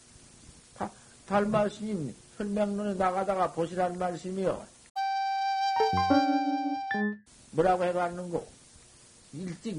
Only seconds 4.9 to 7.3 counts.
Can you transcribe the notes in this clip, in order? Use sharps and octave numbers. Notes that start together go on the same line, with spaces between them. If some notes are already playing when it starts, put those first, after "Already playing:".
G5
A4 A#5
F#2 C6
C#4 D4
G#3 A6